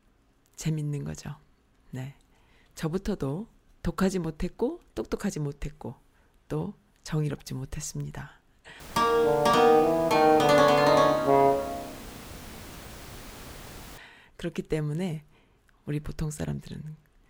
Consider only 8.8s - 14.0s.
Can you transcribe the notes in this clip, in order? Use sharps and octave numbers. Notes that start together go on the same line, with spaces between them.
D#3 A#3
D3
A#3
D#3 B3
E3
D#3 A3
D3 B3
D4
C#4
B3
F4
D#4
C#4
C#3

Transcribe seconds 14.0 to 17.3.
그렇기 때문에 우리 보통 사람들은